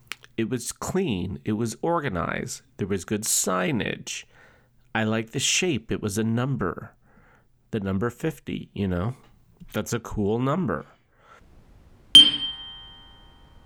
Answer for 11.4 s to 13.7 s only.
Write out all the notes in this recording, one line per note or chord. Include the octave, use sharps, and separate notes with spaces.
G7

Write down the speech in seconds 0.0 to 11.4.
it was clean, it was organized, there was good signage. I like the shape, it was a number. The number 50, you know? That's a cool number